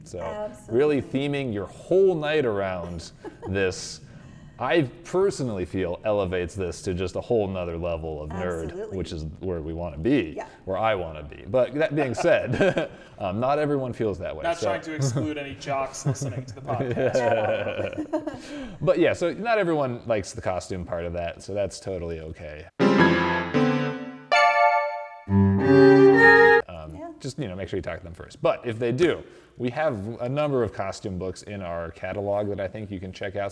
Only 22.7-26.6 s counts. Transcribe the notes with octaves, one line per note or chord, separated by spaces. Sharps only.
C#3 F3 G3 G#3 C4
F2 E3 F3 B5 G#6
D3 B3 C4
D5 F5 A5 C#7
G2
C#3 G4
G#4 A#4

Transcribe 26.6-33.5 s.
Um, Yeah. Just you know, make sure you talk to them first. But if they do, we have a number of costume books in our catalog that I think you can check out.